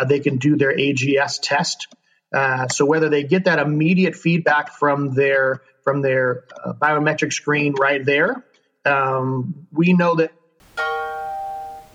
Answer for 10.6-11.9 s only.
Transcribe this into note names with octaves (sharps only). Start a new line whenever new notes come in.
A#4 D#5 G5 C#6